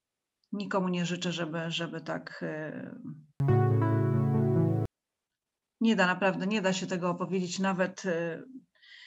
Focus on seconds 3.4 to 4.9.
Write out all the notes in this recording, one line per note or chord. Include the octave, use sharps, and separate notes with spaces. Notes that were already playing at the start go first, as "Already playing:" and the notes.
Already playing: C#3
A2 F#4
A2
E4
A2
A2
A2
E3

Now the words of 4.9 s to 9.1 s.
Nie da, naprawdę nie da się tego opowiedzieć. Nawet